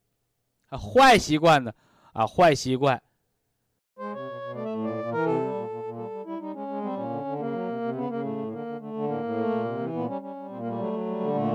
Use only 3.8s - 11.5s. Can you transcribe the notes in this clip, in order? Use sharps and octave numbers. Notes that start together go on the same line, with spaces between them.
G#3 C5
C3 C#5
B2
B2
A3 D5
E5
A2
A#2 D5
A#2
E3 A#4
C3 A4
G3
A#2
A#2
A#2
G3 A4
G3
G3 E4
G3 D#4
G#3 C#4
G#3
G3 C4
A#2 C#4
D3
D3
C#3 A#3
F#3
C3
C3
C#3 B3
C#3 A#3
A2 A3
A2
D3 A#3
D3
D3 A3
D3
A2 A#3
A2
A3
A#2
C3
E3
A#2 B3
G3 C#4
G3 C#4
G3
A#2 C4
A#3
G3 A3
F#3 A3
F#3
G3
D3
A#2 A3